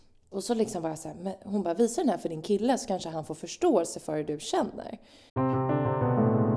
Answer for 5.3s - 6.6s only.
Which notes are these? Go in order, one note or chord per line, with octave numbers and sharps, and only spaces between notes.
C3 C4
C3 C4
D3 D4
C3 C4
B2 B3
A2 A3
G#3